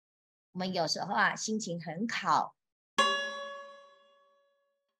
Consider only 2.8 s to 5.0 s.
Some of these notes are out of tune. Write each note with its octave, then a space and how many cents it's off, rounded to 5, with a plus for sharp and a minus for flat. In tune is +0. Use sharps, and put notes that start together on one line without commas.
C#5 +25